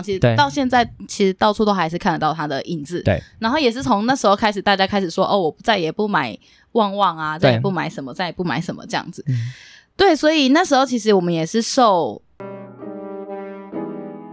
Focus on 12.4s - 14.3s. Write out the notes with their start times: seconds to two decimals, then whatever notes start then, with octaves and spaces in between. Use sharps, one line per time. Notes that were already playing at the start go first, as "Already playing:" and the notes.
Already playing: B2 G3 G#3 C#4
12.79 G3 G#3 D#4 G4
13.26 G3
13.72 E3 G3 G#3 B3 D#4 G#4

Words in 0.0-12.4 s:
其实到现在，其实到处都还是看得到他的影子。对，然后也是从那时候开始，大家开始说哦，我再也不买旺旺啊，再也不买什么，再也不买什么这样子。对，所以那时候其实我们也是受。